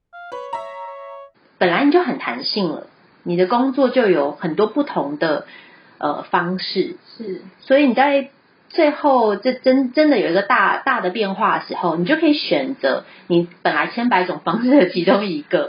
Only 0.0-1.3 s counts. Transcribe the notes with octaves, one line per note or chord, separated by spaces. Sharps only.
F5
B4 C#5
E5 A#5
C#5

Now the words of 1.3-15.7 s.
本来你就很弹性了，你的工作就有很多不同的呃方式，是，所以你在。最后，这真真的有一个大大的变化的时候，你就可以选择你本来千百种方式的其中一个。